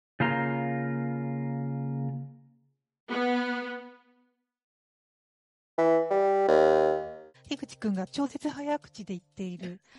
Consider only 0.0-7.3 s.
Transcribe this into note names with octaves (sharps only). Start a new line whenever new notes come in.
C#3 A#3 F4 A#5
B3
E3
G3
D#2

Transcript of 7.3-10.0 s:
樋口くんが超絶早口で言っている、